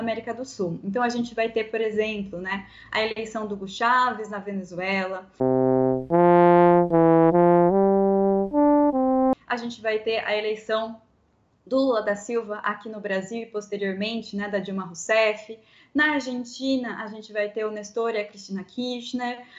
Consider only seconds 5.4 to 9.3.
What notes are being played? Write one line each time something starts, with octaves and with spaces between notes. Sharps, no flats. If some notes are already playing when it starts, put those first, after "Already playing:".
Already playing: C3
F3
E3
F3
G3
D4
C4